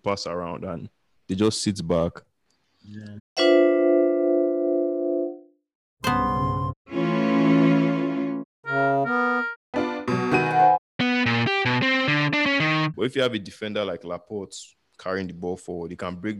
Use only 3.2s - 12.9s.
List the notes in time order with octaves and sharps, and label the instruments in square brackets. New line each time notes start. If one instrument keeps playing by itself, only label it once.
[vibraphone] D4 F4 B4 C5 E5 F#5
[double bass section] B1 G2 C#3 [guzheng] B3 C5 [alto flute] C6
[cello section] E3 A3 C#4 F4
[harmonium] C#3 [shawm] A#4
[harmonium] B3 [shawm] A#4
[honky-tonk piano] B3 D4 F4
B2 F#3
[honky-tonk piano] D#3 F#4 D#7 [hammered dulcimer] B4 E5 G#5
[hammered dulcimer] F#5 G#5
C5
[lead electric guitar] B3
A#2
G4
B2
C4
D3
D4
C#4
D#3